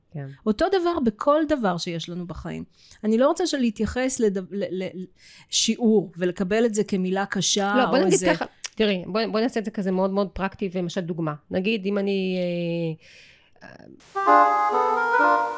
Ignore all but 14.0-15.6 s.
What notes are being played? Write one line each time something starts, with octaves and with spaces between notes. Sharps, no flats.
G4
D4 F4 G#4
B3 A4
A#4
B4
D4 F4 A#4